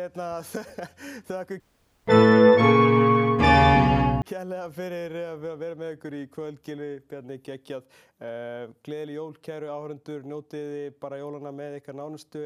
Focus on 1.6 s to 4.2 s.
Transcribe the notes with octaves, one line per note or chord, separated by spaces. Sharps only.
A2 A4 B4 A6
A#2 C#3 C#6
D#2 C#3 C#4 D6 A6
B1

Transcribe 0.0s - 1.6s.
hérna þakku